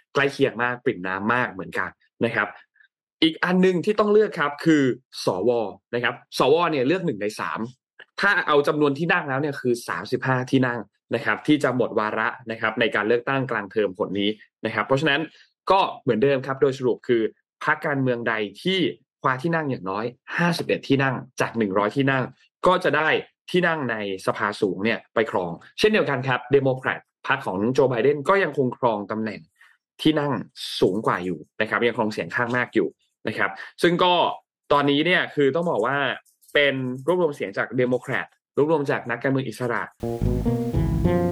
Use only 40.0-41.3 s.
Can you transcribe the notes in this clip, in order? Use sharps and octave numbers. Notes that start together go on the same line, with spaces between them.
A#2
G#1 B2
B2 A#3
G#1 C#2 E3
F#2 B2 F3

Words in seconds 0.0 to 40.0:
ใกล้เคียงมากปริ่มน้ำมากเหมือนกันนะครับอีกอันหนึ่งที่ต้องเลือกครับคือสวนะครับ สวเนี่ยเลือกหนึ่งในสามถ้าเอาจำนวนที่นั่งแล้วเนี่ยคือสามสิบห้าที่นั่งนะครับ ที่จะหมดวาระนะครับในการเลือกตั้งกลางเทอมผลนี้นะครับ เพราะฉะนั้นก็เหมือนเดิมครับโดยสรุปคือพรรคการเมืองใดที่คว้าที่นั่งอย่างน้อยห้าสิบเอ็ดที่นั่งจากหนึ่งร้อยที่นั่งก็จะได้ที่นั่งในสภาสูงเนี่ยไปครอง เช่นเดียวกันครับเดโมแครตพรรคของโจไบเดนก็ยังคงครองตำแหน่งที่นั่งสูงกว่าอยู่นะครับ ยังครองเสียงข้างมากอยู่นะครับซึ่งก็ตอนนี้เนี่ยคือต้องบอกว่าเป็นรวบรวมเสียงจากเดโมแครตรวบรวมจากนักการเมืองอิสระ